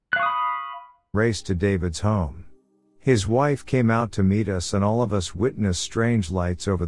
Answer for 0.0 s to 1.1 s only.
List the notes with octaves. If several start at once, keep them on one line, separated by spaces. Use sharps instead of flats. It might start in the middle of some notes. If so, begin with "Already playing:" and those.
F5 B5 C#6 D#6 F#6